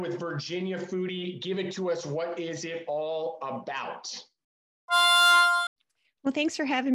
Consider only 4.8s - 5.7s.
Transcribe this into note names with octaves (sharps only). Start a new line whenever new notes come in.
F5 C6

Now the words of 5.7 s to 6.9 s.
Well, thanks for having